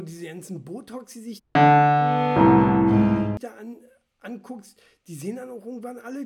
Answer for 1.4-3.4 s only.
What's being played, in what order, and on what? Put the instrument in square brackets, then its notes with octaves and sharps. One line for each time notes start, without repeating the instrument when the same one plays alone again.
[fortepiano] D3
[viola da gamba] B3
[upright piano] C2 A2 A#5
[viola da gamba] G#2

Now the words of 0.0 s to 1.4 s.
diese ganzen Botox, die sich